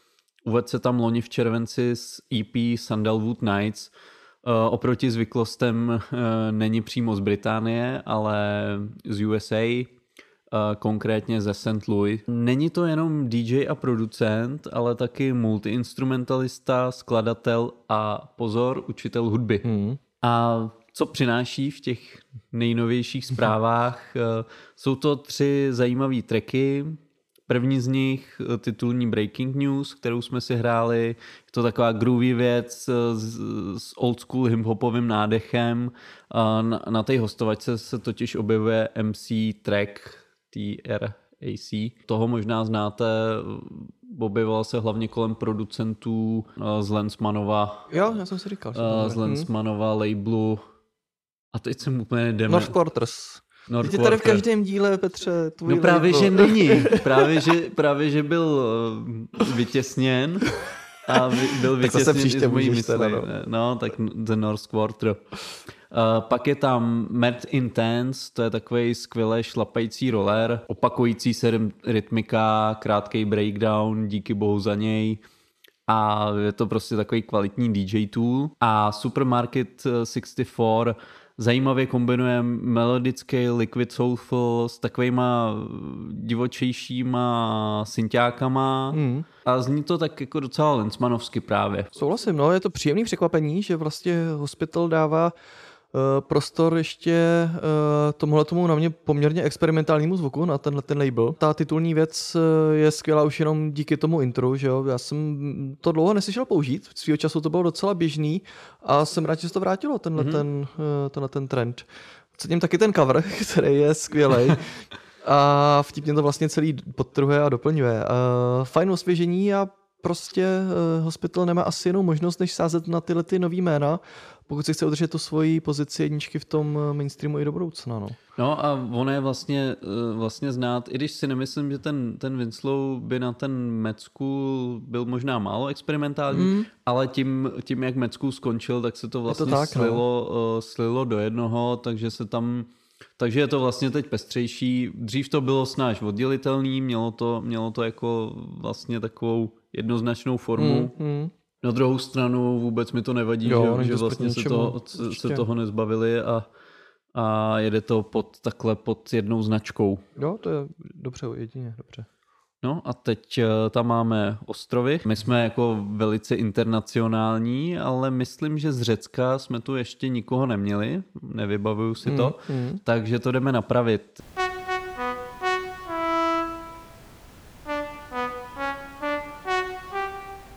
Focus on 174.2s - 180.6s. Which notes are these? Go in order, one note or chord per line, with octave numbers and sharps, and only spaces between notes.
F#4
F#4
B3
F#4
E4
D4
B3
C#4
D4
F#4
G4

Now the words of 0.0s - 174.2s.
uvedl se tam loni v červenci s EP Sandalwood Nights. Oproti zvyklostem není přímo z Británie, ale z USA, konkrétně ze St. Louis. Není to jenom DJ a producent, ale taky multiinstrumentalista, skladatel a pozor, učitel hudby. Hmm. A co přináší v těch nejnovějších zprávách? Eh, Jsou to tři zajímavé tracky. První z nich eh, titulní Breaking News, kterou jsme si hráli. Je to taková groovy věc eh, s, s old school hip-hopovým nádechem. Na, na té hostovačce se totiž objevuje MC track TRAC. Toho možná znáte, objevoval se hlavně kolem producentů eh, z Lensmanova Jo, já jsem si říkal. bude. z. Lensmanova labelu a teď jsem úplně jdeme. North Quarters. North tady v každém díle, Petře, tvůj No právě, label. že není. Právě, že, právě, že byl eh, vytěsněn a byl Tak zase vytěsněn příště z mojí můžeš teda, mysli. no. No, tak The North Quarter. Uh, pak je tam Mad Intense, to je takový skvěle šlapající roller, opakující se rytmika, krátký breakdown, díky bohu za něj. A je to prostě takový kvalitní DJ tool. A Supermarket eh, 64 zajímavě kombinuje melodický liquid soulful s takovýma divočejšíma synťákama Hmm. a zní to tak jako docela Lensmanovsky právě. Souhlasím, no, je to příjemný překvapení, že vlastně Hospital dává prostor ještě uh, tomuhle tomu na mě poměrně experimentálnímu zvuku na tenhle ten label. Ta titulní věc uh, je skvělá už jenom díky tomu intru, že jo. Já jsem to dlouho neslyšel použít, svýho času to bylo docela běžný a jsem rád, že se to vrátilo, tenhle, mm-hmm. ten, tenhle ten trend. Cením taky ten cover, který je skvělý. A vtipně to vlastně celý podtrhuje a doplňuje. Uh, fajn osvěžení a prostě uh, Hospital nemá asi jinou možnost, než sázet na tyhle ty nový jména, pokud si chce udržet tu svoji pozici jedničky v tom eh, mainstreamu i do budoucna. No. No a on je vlastně, eh, vlastně znát, i když si nemyslím, že ten, ten Winslow by na ten Mecku byl možná málo experimentální, mm. ale tím, tím, jak Mecku skončil, tak se to vlastně tak, no. slilo, eh, slilo do jednoho, takže se tam takže je to vlastně teď pestřejší. Dřív to bylo snáš oddělitelný, mělo to, mělo to jako vlastně takovou jednoznačnou formu. Mm, mm. Na druhou stranu vůbec mi to nevadí, Jo, že, že vlastně se, to, se toho nezbavili a, a jede to pod takhle pod jednou značkou. Jo, to je dobře, jedině, dobře. No a teď eh, tam máme ostrovy. My jsme jako velice internacionální, ale myslím, že z Řecka jsme tu ještě nikoho neměli, nevybavuju si to, Mm, mm. takže to jdeme napravit.